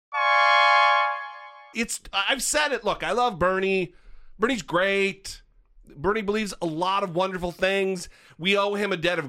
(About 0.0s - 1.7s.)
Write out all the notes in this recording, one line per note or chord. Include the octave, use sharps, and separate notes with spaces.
D5 F5 G#5 C6 C#6